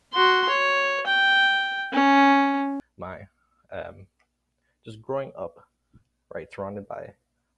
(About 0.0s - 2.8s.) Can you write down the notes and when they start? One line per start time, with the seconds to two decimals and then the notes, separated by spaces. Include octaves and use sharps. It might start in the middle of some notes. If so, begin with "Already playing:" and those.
0.13 F#4 C6
0.49 C#5
1.07 G5
1.93 C#4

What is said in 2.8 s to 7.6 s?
my um, just growing up, right, surrounded by